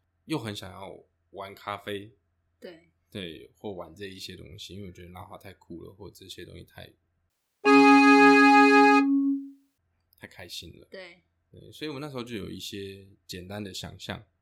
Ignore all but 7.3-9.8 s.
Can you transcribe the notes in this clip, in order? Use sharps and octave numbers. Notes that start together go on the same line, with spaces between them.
C#4 G#4 G#5